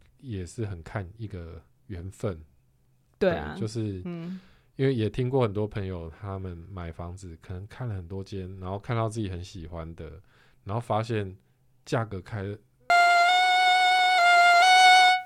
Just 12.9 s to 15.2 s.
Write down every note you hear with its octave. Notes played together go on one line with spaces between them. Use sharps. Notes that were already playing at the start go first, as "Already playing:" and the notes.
Already playing: F5
F#5
F5
F#5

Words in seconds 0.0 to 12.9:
也是很看一个缘分。对啊，对就是，嗯，因为也听过很多朋友他们买房子，可能看了很多间，然后看到自己很喜欢的，然后发现价格开。